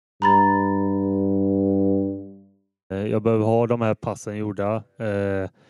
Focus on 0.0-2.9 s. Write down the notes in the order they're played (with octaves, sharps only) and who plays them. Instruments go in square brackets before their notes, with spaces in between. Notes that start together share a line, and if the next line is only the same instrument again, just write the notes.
[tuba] G2 [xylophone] A#5 B5 A6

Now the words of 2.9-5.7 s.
jag behöver ha de här passen gjorda. Eh,